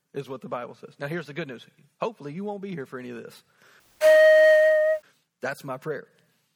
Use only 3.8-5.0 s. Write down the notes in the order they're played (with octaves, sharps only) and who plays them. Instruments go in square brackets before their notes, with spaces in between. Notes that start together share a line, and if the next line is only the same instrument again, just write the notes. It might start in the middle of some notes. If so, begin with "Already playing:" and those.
[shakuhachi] D#5